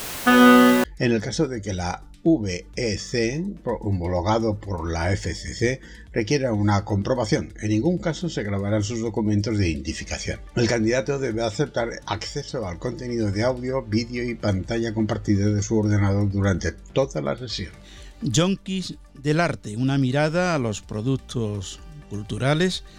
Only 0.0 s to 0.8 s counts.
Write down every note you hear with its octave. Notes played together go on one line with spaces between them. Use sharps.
B2 F#3 B3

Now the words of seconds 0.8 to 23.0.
en el caso de que la VEC, homologado por la FCC, requiera una comprobación. En ningún caso se grabarán sus documentos de identificación. El candidato debe aceptar acceso al contenido de audio, vídeo y pantalla compartida de su ordenador durante toda la sesión. Junkies del arte, una mirada a los productos culturales